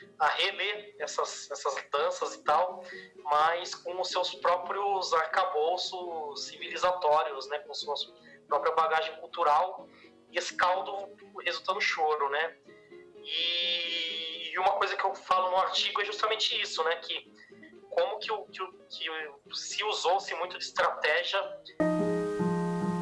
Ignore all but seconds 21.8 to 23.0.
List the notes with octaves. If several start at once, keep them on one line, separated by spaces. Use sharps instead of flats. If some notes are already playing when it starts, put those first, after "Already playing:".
Already playing: F3 D#4 D#5
G#3
F3
F3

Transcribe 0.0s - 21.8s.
a reler essas, essas danças e tal, mas com os seus próprios arcabouços civilizatórios, né, com sua própria bagagem cultural, e esse caldo resulta no choro, né? E uma coisa que eu falo no artigo é justamente isso, né, que como que, o, que, o, que se usou-se muito de estratégia